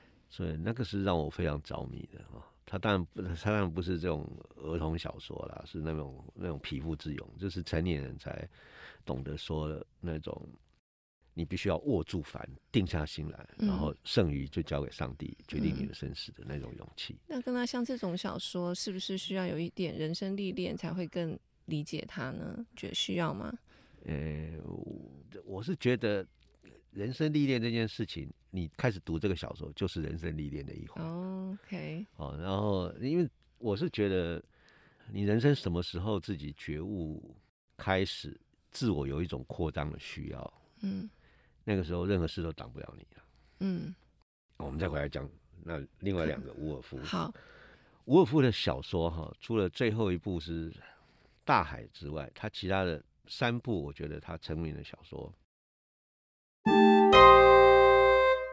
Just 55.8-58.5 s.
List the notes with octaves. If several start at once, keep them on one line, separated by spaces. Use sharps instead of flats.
A3 D#4 G4 A5
A#1 C5 D#5 C6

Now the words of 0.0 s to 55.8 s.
所以那个是让我非常着迷的啊。他当然不，他当然不是这种儿童小说啦，是那种那种匹夫之勇，就是成年人才懂得说的那种，你必须要握住帆，定下心来，然后剩余就交给上帝决定你的生死的那种勇气。那跟他像这种小说，是不是需要有一点人生历练才会更？理解他呢？觉得需要吗？呃，我是觉得人生历练这件事情，你开始读这个小说就是人生历练的一环。Oh, OK，哦，然后因为 我是觉得，你人生什么时候自己觉悟，开始自我有一种扩张的需要，嗯，那个时候任何事都挡不了你了。嗯，我们再回来讲那另外两个伍尔夫。好，伍尔夫的小说哈，除了最后一部是。大海之外，他其他的三部，我觉得他成名的小说